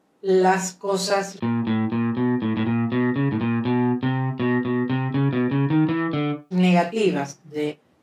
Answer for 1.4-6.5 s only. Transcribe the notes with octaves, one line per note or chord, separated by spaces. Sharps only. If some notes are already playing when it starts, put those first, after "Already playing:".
A#2
A2
A#2
B2
A2
A2
A#2
B2
C#3
A2
A#2
B2
C3
B2
B2
C3
C#3
B2
C#3
D#3
E3
D3